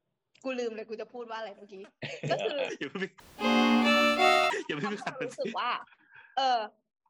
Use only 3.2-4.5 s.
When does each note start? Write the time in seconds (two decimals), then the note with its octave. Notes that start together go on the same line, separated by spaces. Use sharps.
3.40 A#3 D4 F#4 G#4 C5
3.84 D5 E6
4.17 F#4 D#5 F5 E6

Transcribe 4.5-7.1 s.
อย่าเพิ่งทำให้ขัดเราเป็นรู้สึกว่าเออ